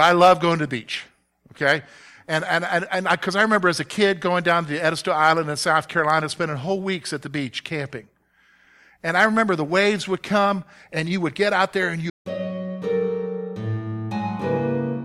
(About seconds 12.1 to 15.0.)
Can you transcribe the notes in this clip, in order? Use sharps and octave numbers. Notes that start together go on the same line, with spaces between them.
F#3 C#5 D#5
F#3 G3 A4 A#4
A2
F#3 G#3 F#5 G#5 A5
C#3 G3 A#3 E4 B4